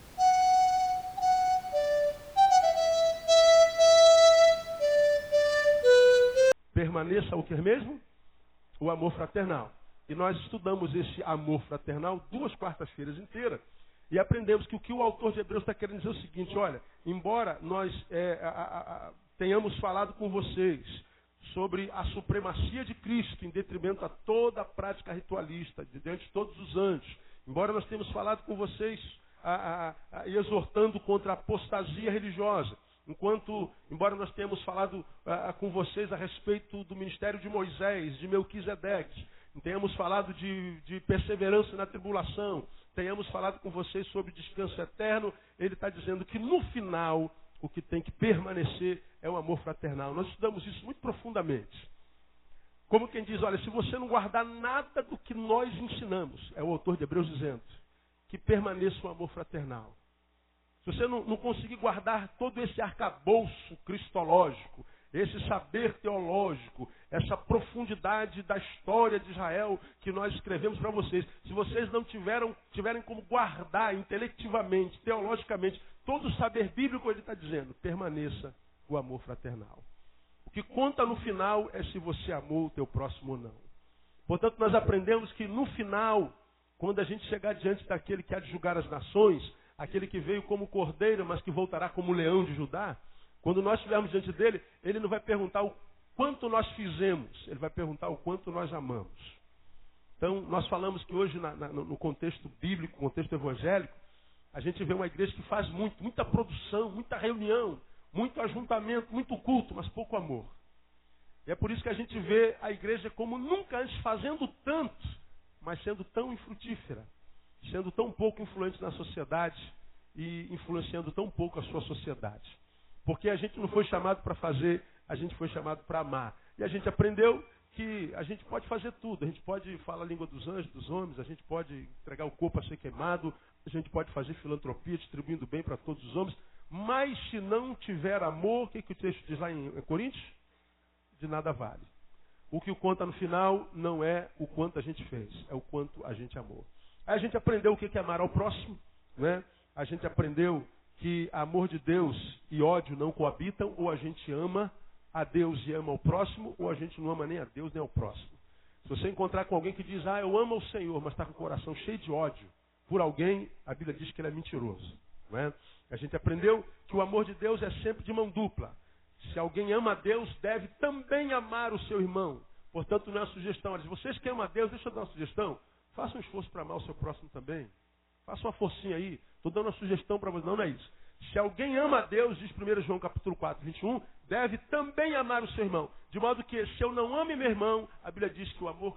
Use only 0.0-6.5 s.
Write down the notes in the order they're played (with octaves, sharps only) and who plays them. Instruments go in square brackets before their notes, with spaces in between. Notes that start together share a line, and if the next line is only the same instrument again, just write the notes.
[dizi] F#5
G5
F#5
D5
G5
F#5
E5
E5
E5
E5
D5
D5
B4
C5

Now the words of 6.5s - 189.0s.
permaneça o que mesmo? O amor fraternal. E nós estudamos esse amor fraternal duas quartas-feiras inteiras. E aprendemos que o que o autor de Hebreus está querendo dizer é o seguinte, olha, embora nós é, a, a, a, tenhamos falado com vocês sobre a supremacia de Cristo em detrimento a toda a prática ritualista, diante de todos os anjos, embora nós tenhamos falado com vocês exortando contra a apostasia religiosa, enquanto, embora nós tenhamos falado com vocês a respeito do ministério de Moisés, de Melquisedeque, tenhamos falado de, de perseverança na tribulação, tenhamos falado com vocês sobre descanso eterno, ele está dizendo que no final o que tem que permanecer é o amor fraternal. Nós estudamos isso muito profundamente. Como quem diz, olha, se você não guardar nada do que nós ensinamos, é o autor de Hebreus dizendo, que permaneça o amor fraternal. Se você não, não conseguir guardar todo esse arcabouço cristológico, esse saber teológico, essa profundidade da história de Israel que nós escrevemos para vocês. Se vocês não tiveram, tiverem como guardar intelectivamente, teologicamente, todo o saber bíblico, ele está dizendo, permaneça o amor fraternal. O que conta no final é se você amou o teu próximo ou não. Portanto, nós aprendemos que no final, quando a gente chegar diante daquele que há de julgar as nações, aquele que veio como cordeiro, mas que voltará como leão de Judá, quando nós estivermos diante dele, ele não vai perguntar o quanto nós fizemos, ele vai perguntar o quanto nós amamos. Então, nós falamos que hoje, na, na, no contexto bíblico, contexto evangélico, a gente vê uma igreja que faz muito, muita produção, muita reunião, muito ajuntamento, muito culto, mas pouco amor. E é por isso que a gente vê a igreja como nunca antes fazendo tanto, mas sendo tão infrutífera, sendo tão pouco influente na sociedade e influenciando tão pouco a sua sociedade. Porque a gente não foi chamado para fazer, a gente foi chamado para amar. E a gente aprendeu que a gente pode fazer tudo. A gente pode falar a língua dos anjos, dos homens, a gente pode entregar o corpo a ser queimado, a gente pode fazer filantropia, distribuindo bem para todos os homens. Mas se não tiver amor, o que, que o texto diz lá em Coríntios? De nada vale. O que conta no final não é o quanto a gente fez, é o quanto a gente amou. Aí a gente aprendeu o que é amar ao próximo, né? A gente aprendeu que amor de Deus e ódio não coabitam, ou a gente ama a Deus e ama o próximo, ou a gente não ama nem a Deus nem ao próximo. Se você encontrar com alguém que diz, ah, eu amo o Senhor, mas está com o coração cheio de ódio por alguém, a Bíblia diz que ele é mentiroso. Não é? A gente aprendeu que o amor de Deus é sempre de mão dupla. Se alguém ama a Deus, deve também amar o seu irmão. Portanto, não é uma sugestão. Vocês que amam a Deus, deixa eu dar uma sugestão. Faça um esforço para amar o seu próximo também. Faça uma forcinha aí. Estou dando uma sugestão para você. Não, não é isso. Se alguém ama a Deus, diz 1 João capítulo 4, 21, deve também amar o seu irmão. De modo que, se eu não amo meu irmão, a Bíblia diz que o amor